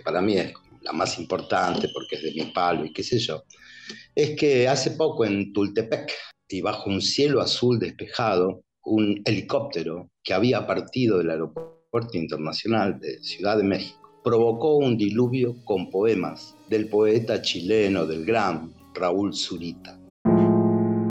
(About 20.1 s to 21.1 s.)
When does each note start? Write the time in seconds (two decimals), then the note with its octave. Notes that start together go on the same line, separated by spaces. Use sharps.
20.25 A2 F3 G#3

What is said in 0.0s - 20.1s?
para mí es la más importante porque es de mi palo y qué sé yo, es que hace poco en Tultepec y bajo un cielo azul despejado, un helicóptero que había partido del aeropuerto Internacional de Ciudad de México, provocó un diluvio con poemas del poeta chileno del gran Raúl Zurita.